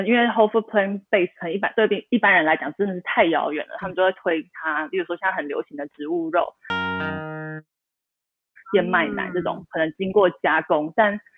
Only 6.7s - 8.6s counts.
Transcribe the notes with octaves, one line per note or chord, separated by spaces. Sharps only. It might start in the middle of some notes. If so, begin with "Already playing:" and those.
Already playing: F#2 A#4
D#3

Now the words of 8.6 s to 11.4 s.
燕麦奶这种，可能经过加工，但